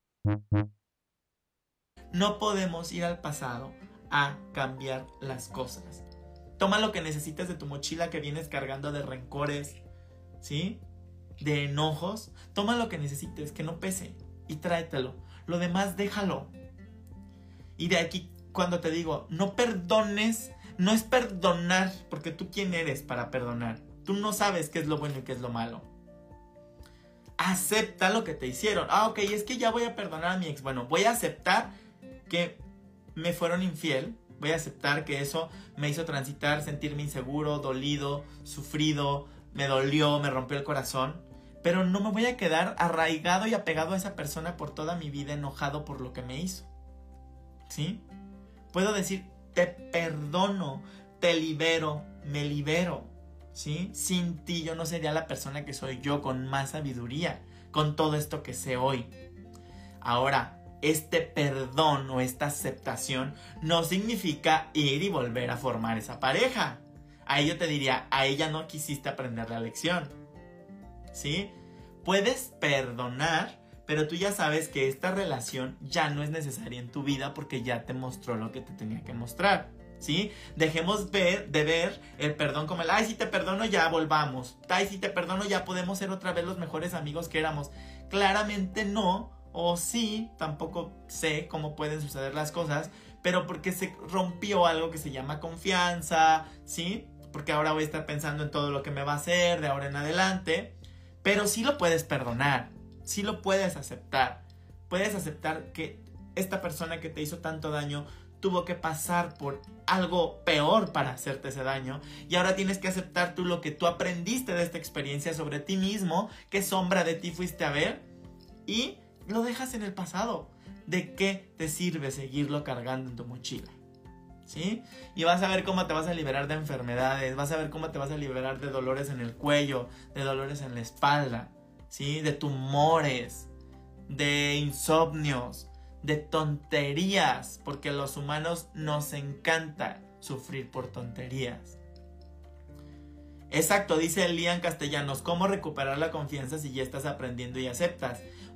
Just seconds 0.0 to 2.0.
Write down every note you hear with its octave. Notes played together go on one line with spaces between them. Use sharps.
G#2
G#2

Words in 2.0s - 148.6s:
No podemos ir al pasado a cambiar las cosas. Toma lo que necesites de tu mochila que vienes cargando de rencores, ¿sí? De enojos. Toma lo que necesites, que no pese, y tráetelo. Lo demás déjalo. Y de aquí, cuando te digo, no perdones, no es perdonar, porque tú quién eres para perdonar. Tú no sabes qué es lo bueno y qué es lo malo. Acepta lo que te hicieron. Ah, ok, es que ya voy a perdonar a mi ex. Bueno, voy a aceptar que me fueron infiel, Voy a aceptar que eso me hizo transitar, sentirme inseguro, dolido, sufrido, me dolió, me rompió el corazón. Pero no me voy a quedar arraigado y apegado a esa persona por toda mi vida enojado por lo que me hizo. ¿Sí? Puedo decir, te perdono, te libero, me libero. ¿Sí? Sin ti yo no sería la persona que soy yo con más sabiduría, con todo esto que sé hoy. Ahora, este perdón o esta aceptación no significa ir y volver a formar esa pareja. Ahí yo te diría, a ella no quisiste aprender la lección. ¿Sí? Puedes perdonar, pero tú ya sabes que esta relación ya no es necesaria en tu vida porque ya te mostró lo que te tenía que mostrar. ¿Sí? Dejemos ver, de ver el perdón como el, ay, si te perdono ya volvamos. Ay, si te perdono ya podemos ser otra vez los mejores amigos que éramos. Claramente no, o sí, tampoco sé cómo pueden suceder las cosas, pero porque se rompió algo que se llama confianza, ¿sí? Porque ahora voy a estar pensando en todo lo que me va a hacer de ahora en adelante, pero sí lo puedes perdonar, sí lo puedes aceptar. Puedes aceptar que esta persona que te hizo tanto daño tuvo que pasar por algo peor para hacerte ese daño y ahora tienes que aceptar tú lo que tú aprendiste de esta experiencia sobre ti mismo, qué sombra de ti fuiste a ver y lo dejas en el pasado. ¿De qué te sirve seguirlo cargando en tu mochila? ¿Sí? Y vas a ver cómo te vas a liberar de enfermedades, vas a ver cómo te vas a liberar de dolores en el cuello, de dolores en la espalda, ¿sí? De tumores, de insomnios, de tonterías, porque los humanos nos encanta sufrir por tonterías. Exacto, dice Elian Castellanos, ¿cómo recuperar la confianza si ya estás aprendiendo y aceptas?